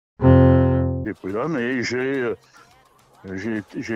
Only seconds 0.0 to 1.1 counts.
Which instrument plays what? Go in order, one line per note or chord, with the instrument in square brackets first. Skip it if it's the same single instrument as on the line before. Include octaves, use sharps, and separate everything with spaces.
[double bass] F2 C3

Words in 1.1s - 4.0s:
des prud'hommes. Et j'ai, j'ai,